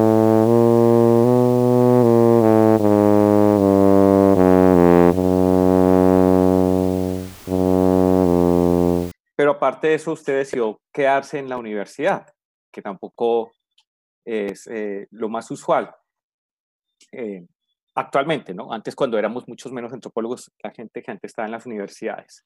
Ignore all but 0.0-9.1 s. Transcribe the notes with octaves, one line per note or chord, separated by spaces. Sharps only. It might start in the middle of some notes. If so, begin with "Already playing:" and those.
Already playing: A2
A#2
B2
A#2
A2
G#2
G2
F#2
F2
F#2
F#2
F2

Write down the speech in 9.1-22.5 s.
Pero aparte de eso, usted decidió quedarse en la universidad, que tampoco es eh, lo más usual eh, actualmente, ¿no? Antes cuando éramos muchos menos antropólogos, la gente que antes estaba en las universidades,